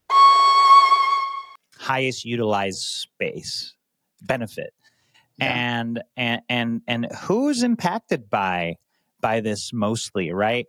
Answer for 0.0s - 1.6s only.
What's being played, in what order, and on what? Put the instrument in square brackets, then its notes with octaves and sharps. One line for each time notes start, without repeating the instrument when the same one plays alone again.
[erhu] C#6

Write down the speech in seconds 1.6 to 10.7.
highest utilized space benefit, yeah. and and and and who's impacted by by this mostly, right?